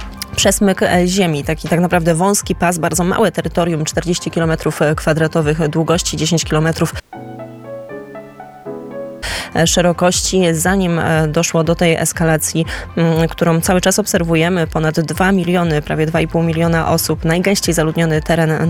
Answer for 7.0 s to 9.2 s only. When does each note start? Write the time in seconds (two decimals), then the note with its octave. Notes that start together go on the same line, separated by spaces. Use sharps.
7.13 B2 A3 C#4 E4 F#5
7.39 E5
7.64 C#5
7.89 C#3 G#3 D4 D5
8.15 E5
8.40 F#5
8.65 C#3 E3 G#3 B3 E4 E5
8.91 C#5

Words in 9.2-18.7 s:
e, szerokości. Zanim doszło do tej eskalacji, mm, którą cały czas obserwujemy, ponad 2 miliony, prawie 2,5 miliona osób, najgęściej zaludniony teren